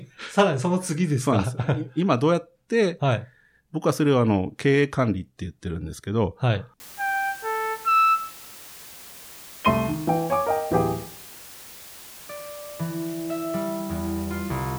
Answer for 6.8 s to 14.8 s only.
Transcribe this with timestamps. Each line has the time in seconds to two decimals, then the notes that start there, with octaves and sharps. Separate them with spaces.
7.00 G5
7.44 A4
7.87 E6
9.65 C2 A3 C6 D#7 G7
9.88 D#3
10.07 E3 G5
10.30 C#5 G#5 D6
10.46 A#4 D#5 G5
10.71 D1 E3 B3 G4 G#4 G5
12.29 D5
12.79 E3
13.30 E5
13.54 G3
13.90 E2
14.31 F4
14.50 C2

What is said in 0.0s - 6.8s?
さらにその次ですそうかなんです。い今どうやって、はい。僕はそれをあの、経営管理って言ってるんですけど、はい。